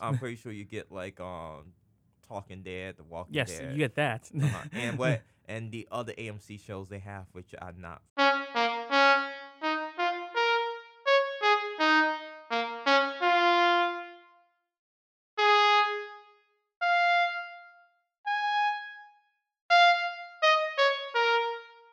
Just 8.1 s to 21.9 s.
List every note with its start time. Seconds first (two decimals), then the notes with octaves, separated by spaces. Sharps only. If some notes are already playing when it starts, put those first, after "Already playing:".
8.18 C#4
8.55 A#3
8.91 C#4
9.63 D#4
9.98 F4
10.35 A#4
11.06 C#5
11.42 G#4
11.79 D#4
12.51 A#3
12.86 C#4
13.22 F4
15.39 G#4
16.82 F5
18.27 G#5
19.70 F5
20.43 D#5
20.78 C#5
21.15 A#4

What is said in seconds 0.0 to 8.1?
I'm pretty sure you get like um Talking Dead, The Walking yes, Dead. Yes, you get that. uh-huh. and what and the other AMC shows they have, which I'm not.